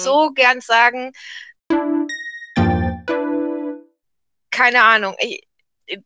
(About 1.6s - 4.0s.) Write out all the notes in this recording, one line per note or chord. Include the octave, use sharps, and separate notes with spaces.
D4 E4
A#6
E2 G2 F3 A#3 G5 A6
D4 E4 B4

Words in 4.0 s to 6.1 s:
keine Ahnung, ich,